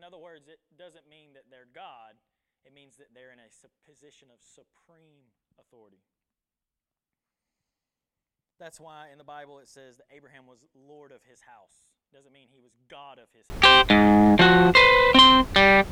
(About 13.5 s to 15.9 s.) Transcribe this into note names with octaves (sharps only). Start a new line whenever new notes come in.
G4 C5
G#2
F3 F#4
B4 C5
C4 C6
G3